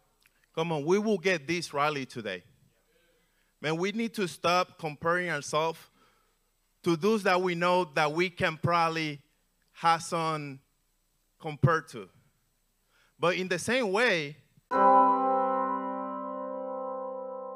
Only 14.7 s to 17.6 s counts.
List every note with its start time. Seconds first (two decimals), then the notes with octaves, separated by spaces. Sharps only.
14.71 G3 C4 B4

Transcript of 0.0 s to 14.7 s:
Come on, we will get this rally today. Man, we need to stop comparing ourselves to those that we know that we can probably have some compared to. But in the same way,